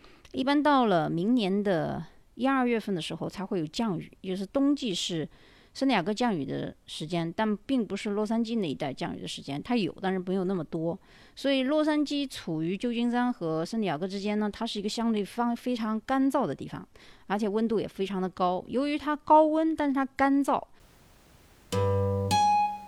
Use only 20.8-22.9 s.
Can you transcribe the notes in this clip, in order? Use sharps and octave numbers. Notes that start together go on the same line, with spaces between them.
G2
G#5